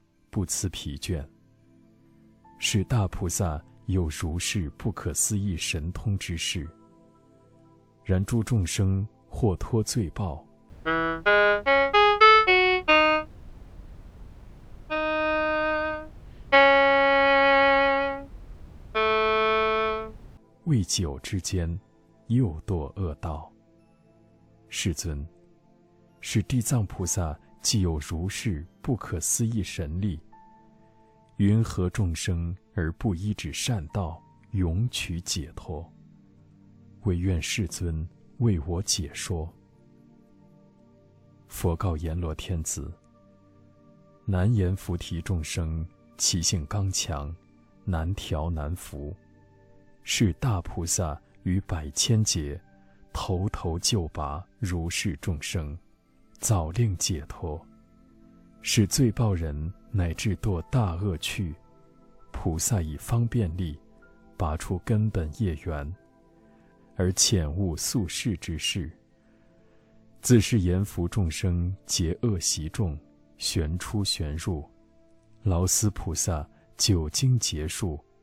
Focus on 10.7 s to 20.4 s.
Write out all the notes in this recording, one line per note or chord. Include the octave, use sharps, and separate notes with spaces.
E3
G#3
C#4
G#4
A4
F#4
D#4
D#4
C#4
A3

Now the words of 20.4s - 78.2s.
未久之间，又堕恶道。世尊，是地藏菩萨既有如是不可思议神力，云何众生而不依止善道，永取解脱？唯愿世尊为我解说。佛告阎罗天子。难言菩提众生，其性刚强，难调难服。是大菩萨于百千劫，头头就拔如是众生，早令解脱。使罪报人乃至堕大恶趣，菩萨以方便力，拔出根本业缘，而浅悟宿世之事。自是言福众生结恶习众。旋出旋入，劳斯菩萨久经劫数